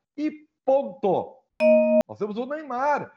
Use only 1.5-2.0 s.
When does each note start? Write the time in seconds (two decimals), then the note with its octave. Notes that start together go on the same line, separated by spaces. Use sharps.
1.60 A#3 D#5